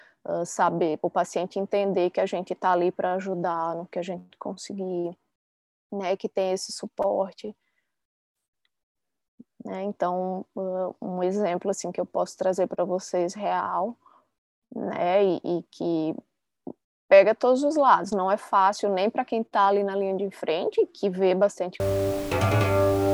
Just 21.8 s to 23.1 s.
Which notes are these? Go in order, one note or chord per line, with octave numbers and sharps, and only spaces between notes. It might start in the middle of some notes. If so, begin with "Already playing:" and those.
Already playing: G2
F#2
G2
G#2
G2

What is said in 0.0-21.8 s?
uh, saber, o paciente entender que a gente está ali para ajudar no que a gente conseguir, né, que tem esse suporte, né? Então, um exemplo assim que eu posso trazer para vocês real, né? E, e, que pega todos os lados. Não é fácil nem para quem está ali na linha de frente, que vê bastante